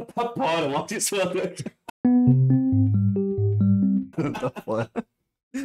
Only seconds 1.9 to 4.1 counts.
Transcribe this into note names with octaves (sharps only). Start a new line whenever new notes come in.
B3
C3
C4
G#2
G3
G4
G#2
G3
C4